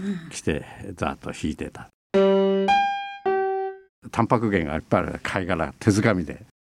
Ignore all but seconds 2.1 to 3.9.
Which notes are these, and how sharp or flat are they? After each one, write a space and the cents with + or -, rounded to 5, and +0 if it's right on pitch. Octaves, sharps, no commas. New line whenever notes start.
G3 -15
G5 +30
G4 -35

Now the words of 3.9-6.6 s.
タンパク源がいっぱいある貝殻手づかみで、